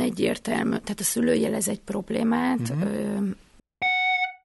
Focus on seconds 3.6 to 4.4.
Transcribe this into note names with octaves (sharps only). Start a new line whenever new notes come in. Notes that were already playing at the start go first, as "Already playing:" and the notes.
F#5